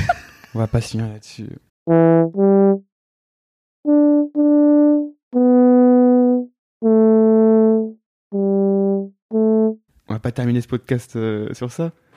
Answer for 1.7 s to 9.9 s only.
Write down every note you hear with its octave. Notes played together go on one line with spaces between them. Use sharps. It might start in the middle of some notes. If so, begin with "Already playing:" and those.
E3
G3
D4
D4
B3
A3
G3
A3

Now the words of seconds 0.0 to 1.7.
on va pas se finir là-dessus.